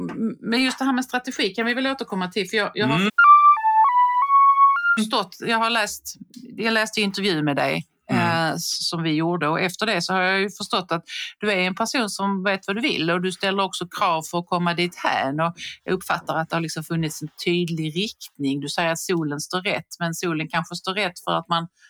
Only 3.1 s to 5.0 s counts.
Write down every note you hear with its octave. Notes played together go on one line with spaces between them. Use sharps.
F6
D6
A5
C#6
B5
C#6
F6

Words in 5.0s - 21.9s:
förstått, jag har läst, jag läste intervju med dig Mm. eh, som vi gjorde och efter det så har jag ju förstått att du är en person som vet vad du vill och du ställer också krav för att komma dit hän och jag uppfattar att det har liksom funnits en tydlig riktning. Du säger att solen står rätt, men solen kanske står rätt för att man